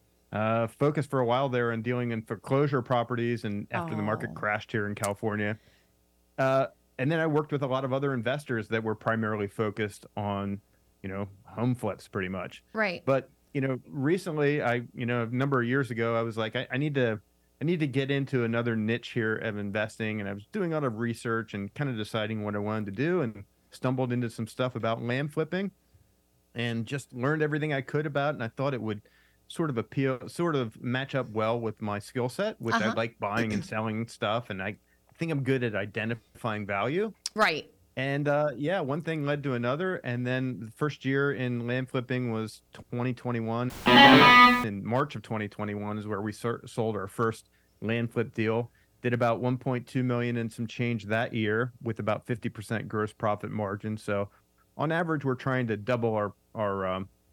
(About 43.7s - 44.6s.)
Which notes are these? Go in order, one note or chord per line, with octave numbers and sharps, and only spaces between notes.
B2
C#4
C3
D3
B3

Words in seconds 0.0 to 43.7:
uh, focused for a while there on dealing in foreclosure properties. And after oh. the market oh. crashed here in California, uh, and then I worked with a lot of other investors that were primarily focused on, you know, home flips pretty much. Right. But, you know, recently I, you know, a number of years ago, I was like, I, I need to, I need to get into another niche here of investing. And I was doing a lot of research and kind of deciding what I wanted to do and stumbled into some stuff about land flipping and just learned everything I could about it. And I thought it would sort of appeal, sort of match up well with my skill set, which uh-huh. I like buying and selling stuff. And I, think I'm good at identifying value. Right. And uh, yeah, one thing led to another. And then the first year in land flipping was 2021.